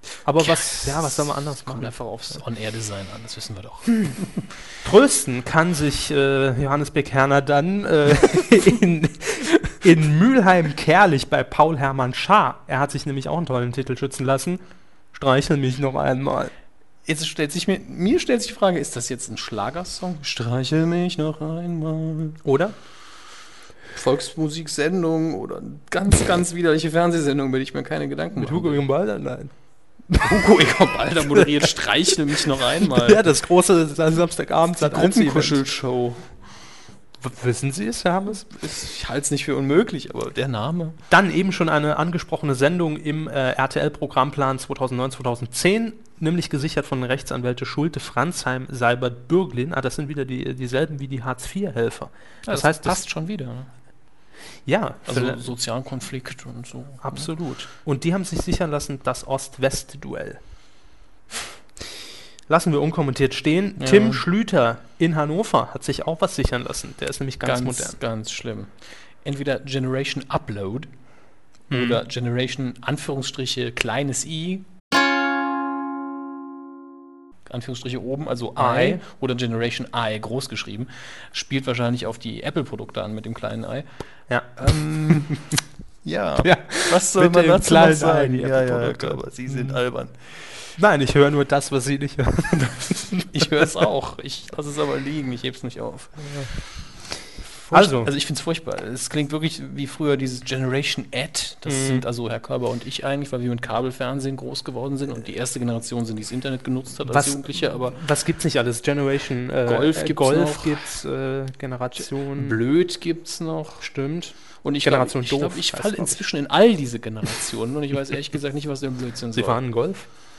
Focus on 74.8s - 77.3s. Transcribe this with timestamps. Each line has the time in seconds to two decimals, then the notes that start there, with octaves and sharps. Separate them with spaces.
74.92 C#4 F4 C#5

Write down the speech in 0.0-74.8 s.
Aber was, ja, was soll man anders Kommt machen? einfach aufs On-Air-Design an, das wissen wir doch. Trösten kann sich äh, Johannes Bekerner dann äh, in, in Mülheim-Kerlich bei Paul Hermann Schaar. Er hat sich nämlich auch einen tollen Titel schützen lassen. Streichel mich noch einmal. Jetzt stellt sich mir, mir stellt sich die Frage, ist das jetzt ein Schlagersong? Streichel mich noch einmal. Oder? Volksmusiksendung oder ganz, ganz widerliche Fernsehsendung, die ich mir keine Gedanken Mit mache. Hugo Gimbalda? Nein. Hugo Egerbalder moderiert Streichel mich noch einmal. Ja, das große Samstagabend seit Gruppenkuschelshow. Wissen Sie es, Herr Hammes? Ich halte es nicht für unmöglich, aber der Name. Dann eben schon eine angesprochene Sendung im äh, RTL-Programmplan 2009-2010, nämlich gesichert von Rechtsanwälte Schulte, Franzheim, Seibert, Bürglin. Ah, das sind wieder die, dieselben wie die Hartz-IV-Helfer. Das, heißt, passt schon wieder. Ne? Ja, Also sozialen Konflikt und so. absolut. Und die haben sich sichern lassen, das Ost-West-Duell. Lassen wir unkommentiert stehen. Ja. Tim Schlüter in Hannover hat sich auch was sichern lassen. Der ist nämlich ganz, Ganz, modern. ganz schlimm. Entweder Generation Upload Mhm. oder Generation Anführungsstriche kleines i,